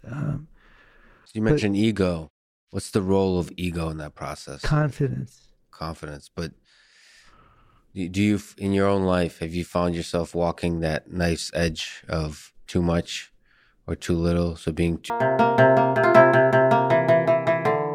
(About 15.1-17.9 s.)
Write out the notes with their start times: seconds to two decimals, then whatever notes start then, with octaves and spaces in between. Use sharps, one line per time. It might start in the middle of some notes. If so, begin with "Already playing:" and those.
Already playing: A#3
15.20 C3
15.39 A#3
15.58 C3
15.77 A#3
15.96 C3
16.03 F4
16.14 C3 E4
16.33 C3
16.53 C3
16.71 A#3
16.90 E3
17.08 E3
17.27 E3
17.47 E3
17.65 D3